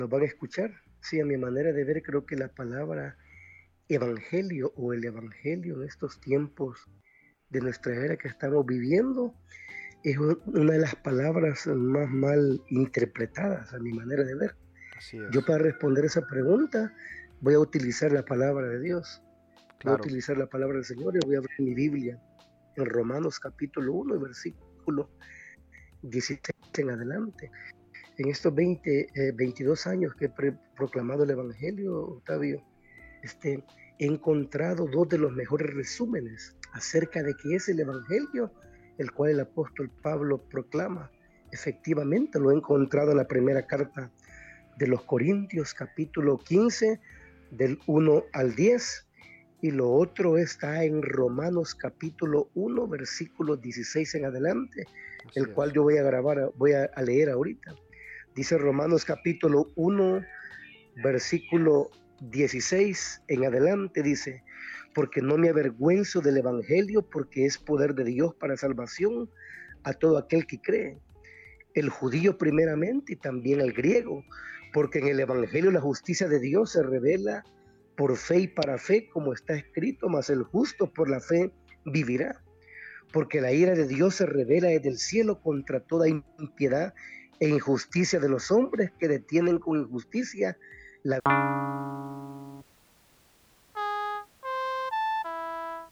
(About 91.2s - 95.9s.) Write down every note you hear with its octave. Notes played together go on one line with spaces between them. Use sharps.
C#3 D4
G#4
C5
A5
E4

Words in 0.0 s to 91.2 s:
nos van a escuchar. Sí, a mi manera de ver, creo que la palabra evangelio o el evangelio en estos tiempos de nuestra era que estamos viviendo es una de las palabras más mal interpretadas a mi manera de ver. Yo para responder esa pregunta voy a utilizar la palabra de Dios. Voy a utilizar la palabra del Señor y voy a abrir mi Biblia en Romanos capítulo 1 versículo 16 en adelante en estos 20, 22 eh, años que he proclamado el Evangelio, Octavio, este, he encontrado dos de los mejores resúmenes acerca de qué es el Evangelio, el cual el apóstol Pablo proclama. Efectivamente, lo he encontrado en la primera carta de los Corintios, capítulo 15, del 1 al 10, y lo otro está en Romanos capítulo 1, versículos 16 en adelante, el cual yo voy a grabar, voy a leer ahorita. Dice Romanos capítulo 1, versículo 16 en adelante, dice, porque no me avergüenzo del Evangelio, porque es poder de Dios para salvación a todo aquel que cree, el judío primeramente y también el griego, porque en el Evangelio la justicia de Dios se revela por fe y para fe, como está escrito, mas el justo por la fe vivirá. Porque la ira de Dios se revela desde el cielo contra toda impiedad e injusticia de los hombres que detienen con injusticia la